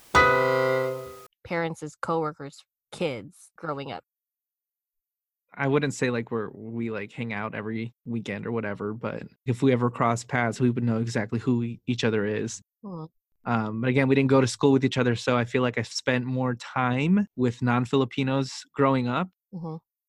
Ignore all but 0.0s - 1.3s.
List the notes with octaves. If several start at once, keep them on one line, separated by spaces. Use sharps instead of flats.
C3 B4 D#6 B6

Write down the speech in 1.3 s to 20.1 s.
parents' coworkers' kids growing up. I wouldn't say like we're we like hang out every weekend or whatever, but if we ever cross paths, we would know exactly who we, each other is. Mm. Um, but again, we didn't go to school with each other, so I feel like I spent more time with non-Filipinos growing up mm-hmm.